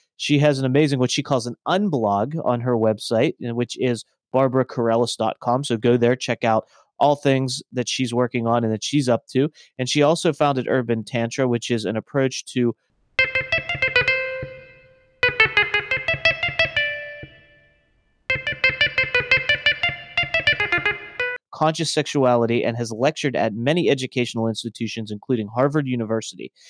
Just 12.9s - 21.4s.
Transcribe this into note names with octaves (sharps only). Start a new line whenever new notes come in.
C5
C5
E5
F5
C5
B4
C5
B4
A4
G#4
G#4
C5
E5
E5
F5
E5
D5
C5
D5
C5
D5
C5
B4
C5
D5
D5
F5
F5
E5
D5
G#4
F4
G#4
B4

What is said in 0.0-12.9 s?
She has an amazing, what she calls an unblog on her website, uh, which is barbaracarrellas.com. So go there, check out all things that she's working on and that she's up to. And she also founded Urban Tantra, which is an approach to